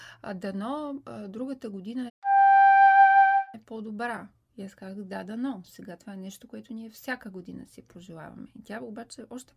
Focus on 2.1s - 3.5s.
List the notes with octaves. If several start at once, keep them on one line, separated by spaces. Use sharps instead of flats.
G5